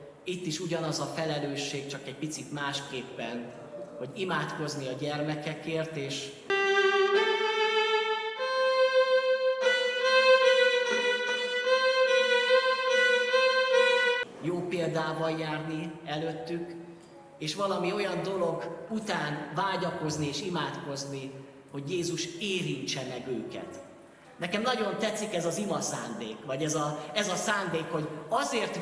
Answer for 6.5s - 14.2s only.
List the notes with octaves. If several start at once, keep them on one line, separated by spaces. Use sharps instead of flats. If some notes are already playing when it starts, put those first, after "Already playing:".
Already playing: G4
A4
C5
B4
C5
B4
B4
B4
C5
B4
C5
B4
C5
B4